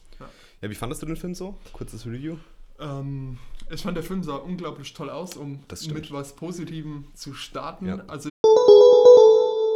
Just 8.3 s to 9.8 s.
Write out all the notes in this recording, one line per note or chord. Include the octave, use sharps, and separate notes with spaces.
A4
B4
G#4
B4
A4
B4
A4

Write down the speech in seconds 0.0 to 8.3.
Ja. Ja, wie fandest du den Film so? Kurzes Review. Ähm, ich fand, der Film sah unglaublich toll aus, um mit was Positivem zu starten. Ja. Also